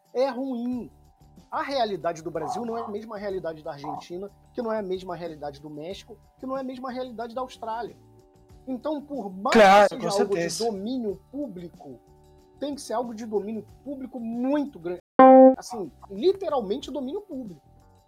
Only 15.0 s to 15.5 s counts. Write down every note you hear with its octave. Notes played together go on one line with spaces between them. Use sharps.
C4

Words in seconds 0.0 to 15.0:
É ruim. A realidade do Brasil não é a mesma realidade da Argentina, que não é a mesma realidade do México, que não é a mesma realidade da Austrália. Então, por mais Claro, que seja algo de domínio público, tem que ser algo de domínio público muito grande.